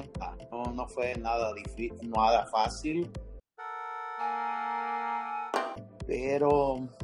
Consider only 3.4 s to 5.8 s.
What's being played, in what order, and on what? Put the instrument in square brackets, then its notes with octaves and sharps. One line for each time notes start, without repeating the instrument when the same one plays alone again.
[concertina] A4 A#4 F#5
[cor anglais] A#3 [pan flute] G#5
[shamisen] E3 C4 [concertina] D#4 E4 F#4